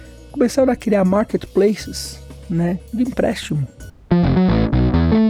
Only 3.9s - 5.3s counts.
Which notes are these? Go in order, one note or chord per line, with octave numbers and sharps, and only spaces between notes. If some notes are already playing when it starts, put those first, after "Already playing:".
F3
F1
F#3
A1
B1
E2
A3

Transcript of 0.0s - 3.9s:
começaram a criar marketplaces né, de empréstimo